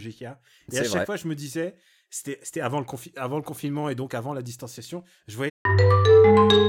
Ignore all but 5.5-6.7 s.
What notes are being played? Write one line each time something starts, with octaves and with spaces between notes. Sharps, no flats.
G2
B4
D6
A4
G#3
C6
G#4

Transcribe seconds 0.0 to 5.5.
JK et à chaque vrai. fois, je me disais, c'était c'était avant le confi- avant le confinement et donc avant la distanciation, je voyais